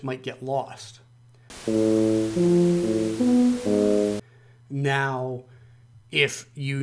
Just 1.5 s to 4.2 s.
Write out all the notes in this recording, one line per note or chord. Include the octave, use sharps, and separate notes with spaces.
A2
F3
A2
B3
G#2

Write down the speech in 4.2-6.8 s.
Now, if you